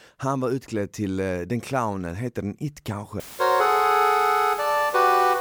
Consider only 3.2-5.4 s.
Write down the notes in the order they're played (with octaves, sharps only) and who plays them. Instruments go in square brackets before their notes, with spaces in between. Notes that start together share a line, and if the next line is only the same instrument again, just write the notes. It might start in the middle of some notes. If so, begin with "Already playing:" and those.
[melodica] F#4 A#4 C5 C#5
G#4 A4 F#5
D5 A5
F#4 G4 B4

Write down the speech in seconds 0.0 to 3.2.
Han var utklädd till eh, den clownen, heter den It kanske?